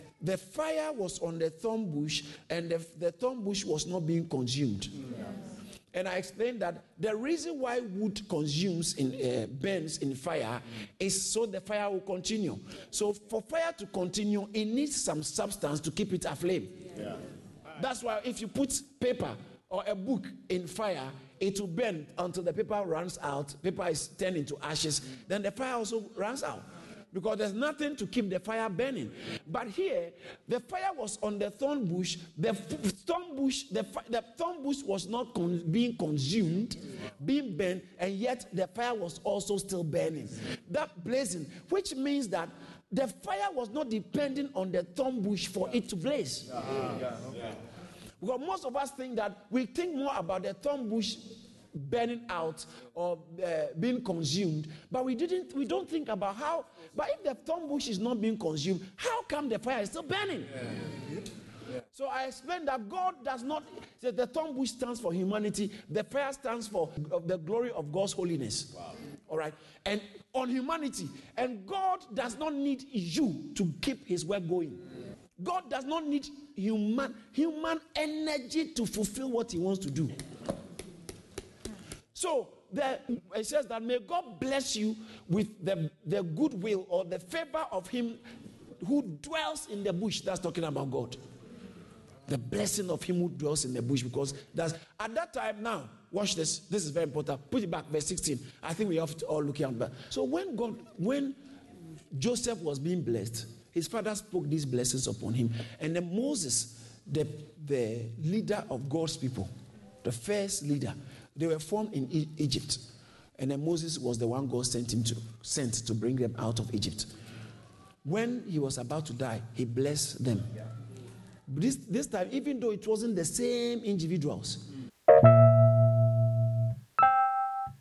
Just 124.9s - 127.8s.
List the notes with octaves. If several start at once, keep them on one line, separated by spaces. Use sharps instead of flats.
A#4 C#5 D#5 F5
A#2 E5 E6
G5 E6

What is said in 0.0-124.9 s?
the fire was on the thorn bush, and the, the thorn bush was not being consumed. And I explained that the reason why wood consumes in uh, burns in fire is so the fire will continue. So for fire to continue, it needs some substance to keep it aflame. Yeah. That's why if you put paper or a book in fire, it will burn until the paper runs out. Paper is turned into ashes. Then the fire also runs out because there's nothing to keep the fire burning. But here, the fire was on the thorn bush. The thorn bush, the, the thorn bush was not con- being consumed, being burned, and yet the fire was also still burning. That blazing, which means that the fire was not depending on the thorn bush for it to blaze. Yeah. Yeah. Because most of us think that we think more about the thorn bush burning out or uh, being consumed, but we didn't. We don't think about how. But if the thorn bush is not being consumed, how come the fire is still burning? Yeah. Yeah. So I explained that God does not. Say the thorn bush stands for humanity. The fire stands for the glory of God's holiness. Wow. All right, and on humanity, and God does not need you to keep His work going. God does not need human human energy to fulfill what he wants to do. So it says that may God bless you with the, the goodwill or the favor of him who dwells in the bush. That's talking about God. The blessing of him who dwells in the bush, because that's at that time now. Watch this. This is very important. Put it back, verse 16. I think we have to all look at that. So when God, when Joseph was being blessed, his father spoke these blessings upon him. And then Moses, the, the leader of God's people, the first leader, they were formed in e- Egypt. And then Moses was the one God sent him to sent to bring them out of Egypt. When he was about to die, he blessed them. But this, this time, even though it wasn't the same individuals,